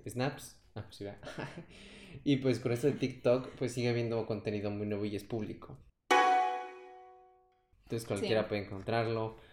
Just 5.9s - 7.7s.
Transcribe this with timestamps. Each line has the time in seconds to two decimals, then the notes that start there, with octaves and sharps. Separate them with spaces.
6.11 F#4 B4 G#5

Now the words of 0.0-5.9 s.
Snaps. Ah, pues y pues con esto de TikTok pues sigue habiendo contenido muy nuevo y es público.